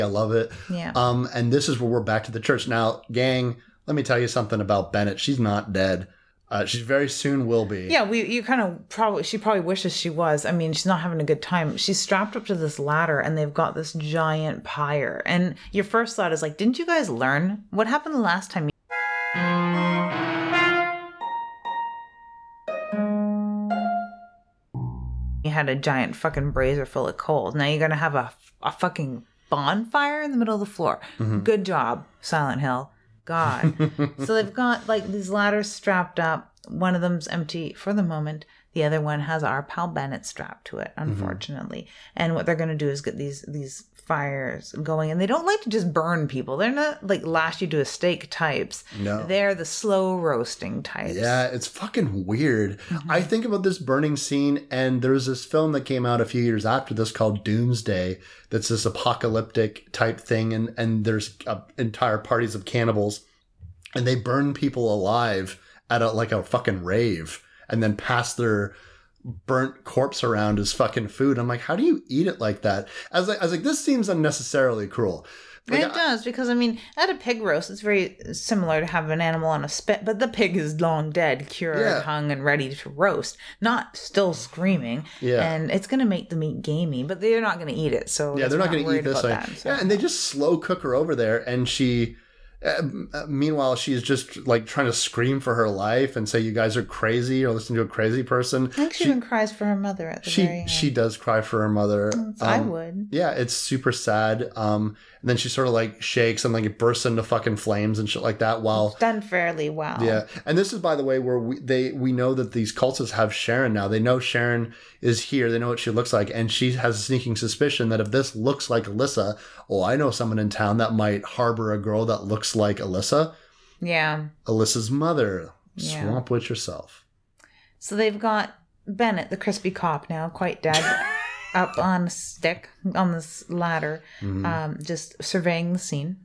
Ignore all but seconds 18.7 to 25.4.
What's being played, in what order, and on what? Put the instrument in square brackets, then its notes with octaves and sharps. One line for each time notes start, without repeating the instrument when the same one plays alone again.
[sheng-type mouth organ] B4 F5 G#5
[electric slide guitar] F3
[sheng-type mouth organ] D#4 C6 C#6
[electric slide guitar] E3 D#4 E4 [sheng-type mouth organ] F#5
[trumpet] F4
[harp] A#5
A#5
D#5
G#3
F5
[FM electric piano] B1